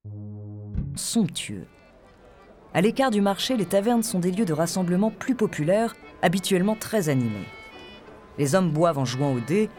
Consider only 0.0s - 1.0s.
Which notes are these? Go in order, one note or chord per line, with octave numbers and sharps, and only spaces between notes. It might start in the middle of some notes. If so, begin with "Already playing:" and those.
G#2
F2 C#3